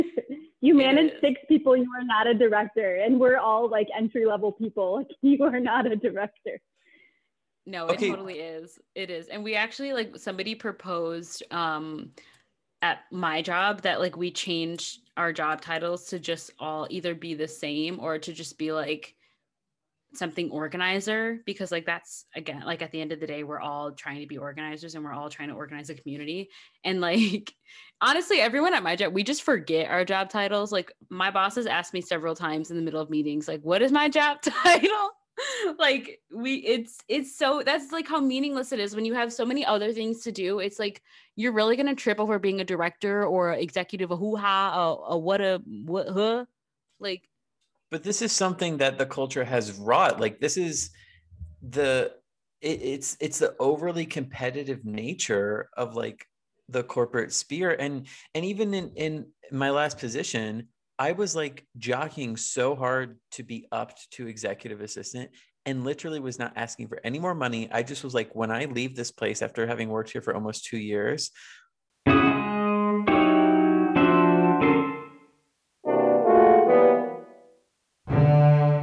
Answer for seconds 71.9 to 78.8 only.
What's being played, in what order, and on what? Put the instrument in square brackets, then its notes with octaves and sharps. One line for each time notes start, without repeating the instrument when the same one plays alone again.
[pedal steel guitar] C#3 E4 F#4 D#6
G#3 D#5
F#3 D#4 E4 G4 C#5
F3 D4 F#4 C5 E5
D3 C#4 A4 A#4 C6
[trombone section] C3 E3 A#3 D4 F#4
A#2 G#3 A3 F4 F#4
E3 F#3 G3 A#3 B3
[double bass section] D3